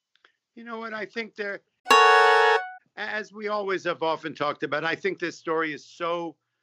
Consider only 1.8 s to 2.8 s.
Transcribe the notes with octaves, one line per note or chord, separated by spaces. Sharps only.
A4 A#4 C#5 F#5 G#5